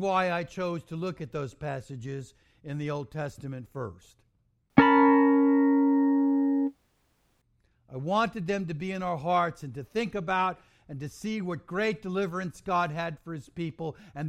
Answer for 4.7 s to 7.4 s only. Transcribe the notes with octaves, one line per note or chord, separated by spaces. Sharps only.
C#4 A#4 A5 B5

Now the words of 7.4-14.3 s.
I wanted them to be in our hearts and to think about and to see what great deliverance God had for his people and